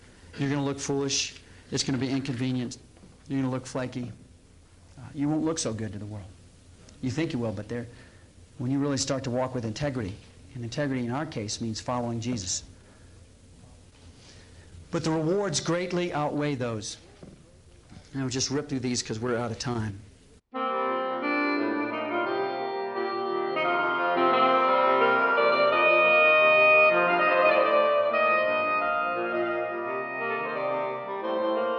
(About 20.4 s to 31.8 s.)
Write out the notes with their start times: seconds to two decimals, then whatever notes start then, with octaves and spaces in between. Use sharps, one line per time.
20.53 A#3 C4
20.70 G3
20.88 A#2
21.05 A#2
21.21 A#3 D4
21.39 G3
21.56 A2
21.74 A2 D4
21.90 A#3 D#4
22.08 G3 F4
22.24 C3 G4
22.42 C3
22.59 A#3
22.76 G3
22.94 A#2 G4
23.12 A#2
23.28 D#3
23.45 C3
23.56 D#4
23.63 F2 F4
23.80 F2
23.98 F3 F4
24.15 C3 C4
24.31 A#3 C4
24.49 F2
24.67 G3
24.83 C3
25.01 A#3 A#4
25.18 F2
25.35 F3 D5
25.52 C3 D5
25.70 F2 D#5
25.87 F2
26.04 A#3
26.22 D#3
26.39 C3
26.56 C3
26.72 A#3
26.90 F3
27.08 G2 F5
27.19 D#5
27.24 G2
27.30 C5
27.42 A2 D#5
27.49 D5
27.56 C5
27.59 A3 D5
27.77 A3
27.94 A2
28.01 D5
28.10 A#3 D#5
28.28 F3
28.45 G2
28.62 G2
28.79 A#3 F5
28.97 F3
29.14 A#2
29.23 F5
29.31 A#2 D#5
29.41 F5
29.48 A#3 D#5
29.66 G3
29.83 C3
30.01 C3
30.18 A#3
30.30 A4
30.35 D#3 A#4
30.45 C5
30.52 C3 D5
30.70 C3
30.86 A#3
31.04 G3
31.21 A2 C5
31.38 A2
31.55 A#3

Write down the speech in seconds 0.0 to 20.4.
You're going to look foolish. It's going to be inconvenient. You're going to look flaky. Uh, you won't look so good to the world. You think you will, but there, when you really start to walk with integrity, and integrity in our case means following Jesus. But the rewards greatly outweigh those. And I'll just rip through these because we're out of time